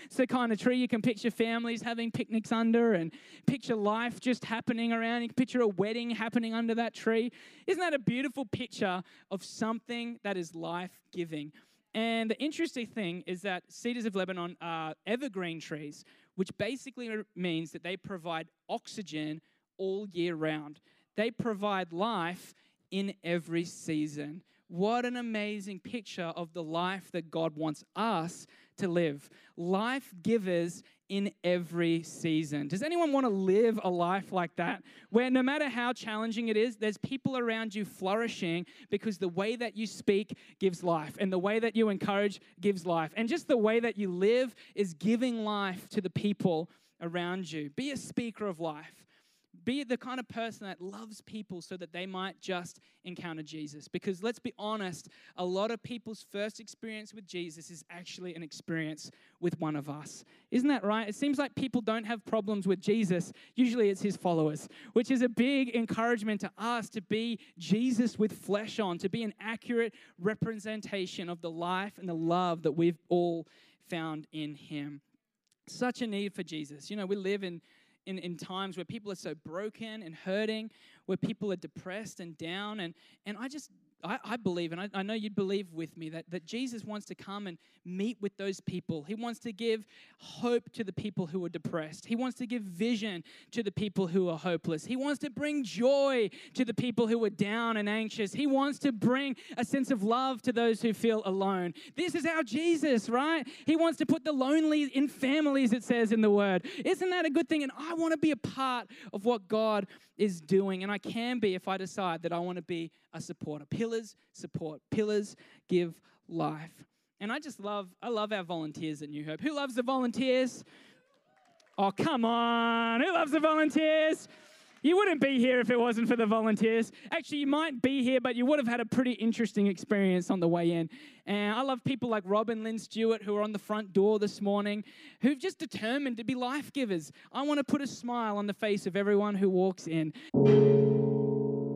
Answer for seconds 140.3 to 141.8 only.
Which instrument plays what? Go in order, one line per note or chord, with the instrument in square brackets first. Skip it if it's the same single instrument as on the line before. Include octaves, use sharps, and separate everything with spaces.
[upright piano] C#2 C#3 F#3 A3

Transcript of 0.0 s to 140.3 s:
It's the kind of tree you can picture families having picnics under and picture life just happening around. You can picture a wedding happening under that tree. Isn't that a beautiful picture of something that is life giving? And the interesting thing is that cedars of Lebanon are evergreen trees, which basically means that they provide oxygen all year round. They provide life in every season. What an amazing picture of the life that God wants us to live. Life givers in every season. Does anyone want to live a life like that? Where no matter how challenging it is, there's people around you flourishing because the way that you speak gives life, and the way that you encourage gives life, and just the way that you live is giving life to the people around you. Be a speaker of life. Be the kind of person that loves people so that they might just encounter Jesus. Because let's be honest, a lot of people's first experience with Jesus is actually an experience with one of us. Isn't that right? It seems like people don't have problems with Jesus. Usually it's his followers, which is a big encouragement to us to be Jesus with flesh on, to be an accurate representation of the life and the love that we've all found in him. Such a need for Jesus. You know, we live in in, in times where people are so broken and hurting, where people are depressed and down. And, and I just I, I believe, and I, I know you'd believe with me, that, that Jesus wants to come and meet with those people. He wants to give hope to the people who are depressed. He wants to give vision to the people who are hopeless. He wants to bring joy to the people who are down and anxious. He wants to bring a sense of love to those who feel alone. This is our Jesus, right? He wants to put the lonely in families, it says in the word. Isn't that a good thing? And I want to be a part of what God is doing. And I can be if I decide that I want to be a supporter. Pillars support, pillars give life. And I just love, I love our volunteers at New Hope. Who loves the volunteers? Oh, come on. Who loves the volunteers? You wouldn't be here if it wasn't for the volunteers. Actually, you might be here, but you would have had a pretty interesting experience on the way in. And I love people like Rob and Lynn Stewart who are on the front door this morning, who've just determined to be life givers. I want to put a smile on the face of everyone who walks in.